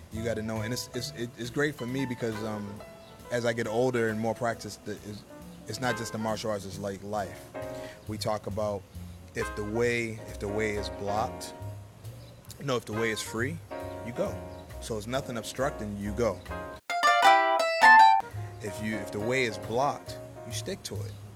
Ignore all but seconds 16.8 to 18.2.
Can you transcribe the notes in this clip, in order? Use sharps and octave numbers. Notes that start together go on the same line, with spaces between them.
F5
D5 F5
E4 G4 B4
E5
B3 A5 A#5 C6
G5